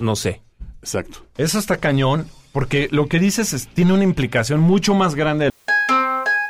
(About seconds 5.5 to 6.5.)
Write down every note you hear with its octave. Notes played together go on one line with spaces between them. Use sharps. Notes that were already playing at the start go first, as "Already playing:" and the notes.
G#5
C4
G#5